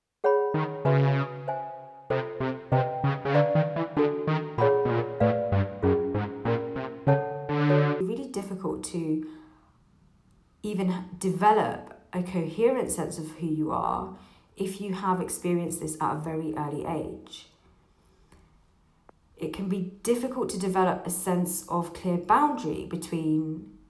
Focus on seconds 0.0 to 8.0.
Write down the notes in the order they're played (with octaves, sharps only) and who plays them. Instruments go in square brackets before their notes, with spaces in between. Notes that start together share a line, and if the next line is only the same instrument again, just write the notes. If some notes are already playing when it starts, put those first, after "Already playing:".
[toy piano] G#4 C#5 F#5 B5
[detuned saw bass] D#3
[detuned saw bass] C#3 [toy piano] F#4 B4 E5 G#5
[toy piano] C5 E5 G#5
[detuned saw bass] C3 [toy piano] F4 A4 C5
[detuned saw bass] C3
[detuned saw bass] C3 [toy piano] B4 D#5 G5
[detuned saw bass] C#3
C#3
[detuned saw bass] D3 [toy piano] B4 D5 F5 A#5 C#6
[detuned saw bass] D#3
E3
[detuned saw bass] D3 [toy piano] D4 F#4 A4
[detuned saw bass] D#3
[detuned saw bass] A#2 [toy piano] G#4 C#5 F#5 B5
[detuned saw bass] B2
A#2
[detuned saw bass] A2 [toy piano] B4 D5 F5
[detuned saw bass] G2
[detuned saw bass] F#2 [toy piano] C#4 F4 G#4
[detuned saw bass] G#2
[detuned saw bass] A#2 [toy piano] C#4 F4 A#4
[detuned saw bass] C3
[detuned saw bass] C#3 [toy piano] A4 C#5 F#5 A5
[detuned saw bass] D3
[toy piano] F#4 A4 C#5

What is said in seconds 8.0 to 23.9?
really difficult to even develop a coherent sense of who you are if you have experienced this at a very early age. It can be difficult to develop a sense of clear boundary between